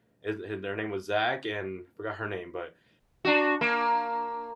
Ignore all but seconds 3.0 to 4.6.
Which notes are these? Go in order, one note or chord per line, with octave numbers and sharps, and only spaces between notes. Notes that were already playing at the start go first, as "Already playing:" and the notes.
D4 F#4
A#3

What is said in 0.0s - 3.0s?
It- Their name was Zach, and I forgot her name, but